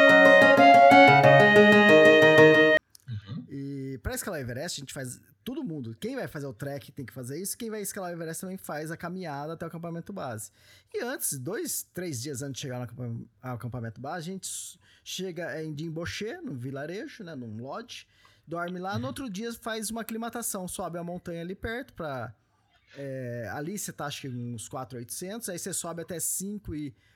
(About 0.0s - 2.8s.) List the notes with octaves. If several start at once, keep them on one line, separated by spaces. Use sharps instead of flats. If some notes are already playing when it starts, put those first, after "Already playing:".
Already playing: C#4 D#5
F#3
C5
C#4
C#4 F5
C#4
C#4 F#5
C#3
C#3 D#5
G#3
G#3
G#3
D#3
D#3
D#3
D#3
D#3